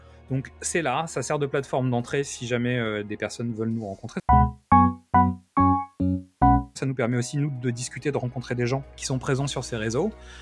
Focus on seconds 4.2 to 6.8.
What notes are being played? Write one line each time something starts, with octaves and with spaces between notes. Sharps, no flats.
C#2 B2 G#3 F#5 B5
F#2 F#3 B3 G#5 C#6
F#2 F#3 B3 F#5 B5
F#2 F#3 C#4 G#5 C#6
F#2 F#3 C#4
B1 B2 G#3 C#4 F#5 B5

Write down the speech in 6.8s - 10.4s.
Ça nous permet aussi nous de discuter, de rencontrer des gens qui sont présents sur ces réseaux.